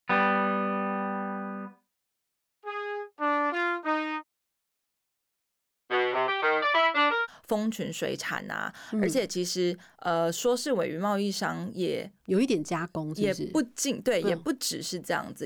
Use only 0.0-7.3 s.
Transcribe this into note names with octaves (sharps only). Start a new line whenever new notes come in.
G3 B3
G#4
D4
F4
D#4
B2
C3
G4
D#3
D5
E4
D4
A#4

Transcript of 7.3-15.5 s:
丰群水产啊，而且其实呃，说是尾鱼贸易商也有一点加工，也不仅对，也不只是这样子。